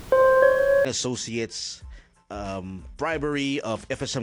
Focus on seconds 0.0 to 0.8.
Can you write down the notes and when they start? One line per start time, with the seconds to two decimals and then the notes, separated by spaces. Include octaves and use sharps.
0.12 C5
0.42 C#5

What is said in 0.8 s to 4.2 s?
Associates um, bribery of FSM